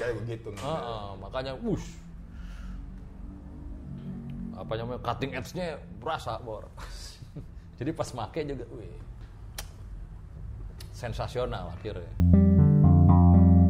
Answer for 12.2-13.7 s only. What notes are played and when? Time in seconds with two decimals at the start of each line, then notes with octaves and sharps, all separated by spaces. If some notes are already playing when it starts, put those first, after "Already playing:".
Already playing: F2
12.33 G3
12.58 D3
12.83 F2
13.08 F2
13.34 G3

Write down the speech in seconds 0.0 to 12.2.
Kayak begitu. Heeh, makanya wush. Apa namanya cutting edge-nya berasa bor. Jadi pas make juga wih. Sensasional akhirnya.